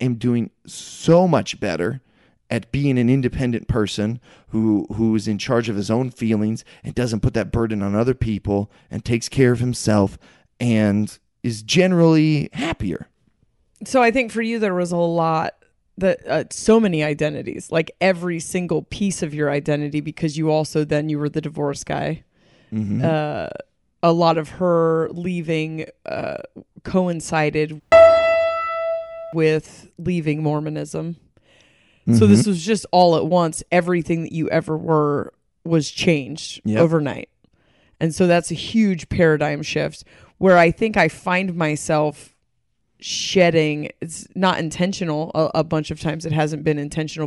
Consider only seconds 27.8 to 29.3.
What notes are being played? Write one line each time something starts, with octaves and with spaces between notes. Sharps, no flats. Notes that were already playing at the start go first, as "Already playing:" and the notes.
E5